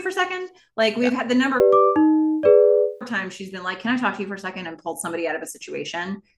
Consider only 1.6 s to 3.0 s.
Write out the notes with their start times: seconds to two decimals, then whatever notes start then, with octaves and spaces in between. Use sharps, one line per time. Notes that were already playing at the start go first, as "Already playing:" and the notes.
Already playing: G4 B4 D5
1.72 D6
1.96 D#4
2.43 G#4 B4 D5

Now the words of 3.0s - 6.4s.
of times she's been like, "Can I talk to you for a second? and pulled somebody out of a situation.